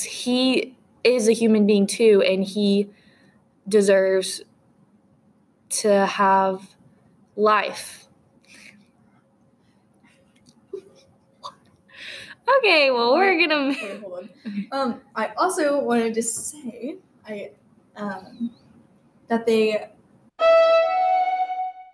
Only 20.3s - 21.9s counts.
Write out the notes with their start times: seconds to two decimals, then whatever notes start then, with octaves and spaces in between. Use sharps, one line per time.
20.40 E5
20.84 F#5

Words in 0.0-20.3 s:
he is a human being too and he deserves to have life Okay, well we're gonna. Okay, hold on. Um, I also wanted to say I um, that they